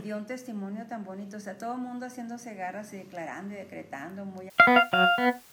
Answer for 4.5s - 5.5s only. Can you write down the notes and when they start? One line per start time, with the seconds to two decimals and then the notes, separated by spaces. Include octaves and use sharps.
4.60 F5
4.67 B3
4.76 F5
4.93 F#3 F5
5.18 B3